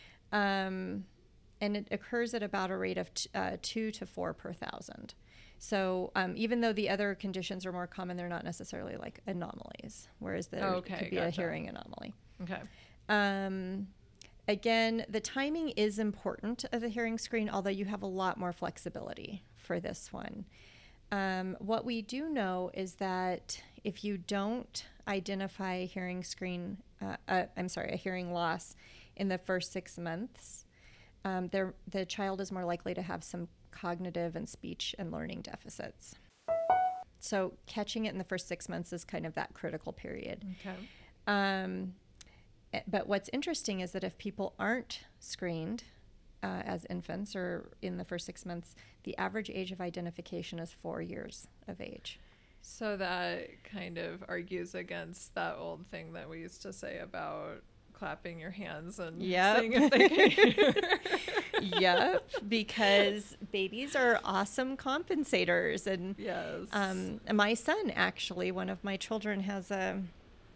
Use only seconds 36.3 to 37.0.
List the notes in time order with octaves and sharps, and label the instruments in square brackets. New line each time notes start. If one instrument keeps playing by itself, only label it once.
[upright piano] E5
F#5